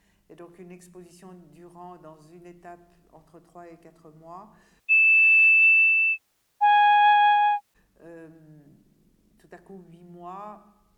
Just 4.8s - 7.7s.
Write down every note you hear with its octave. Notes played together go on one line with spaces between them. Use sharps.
E7
G#5